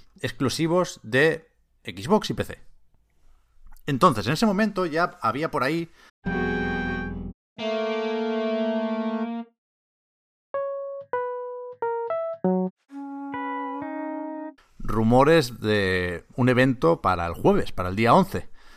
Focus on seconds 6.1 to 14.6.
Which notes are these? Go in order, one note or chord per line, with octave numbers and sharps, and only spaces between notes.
E1 F2 F3 G3 B3 F#4 G#4 G5
A3 A#3
C#5
B4
A#4
E5
F#3
C#4
B4
D#4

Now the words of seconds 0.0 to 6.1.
exclusivos de Xbox y PC. Entonces, en ese momento ya había por ahí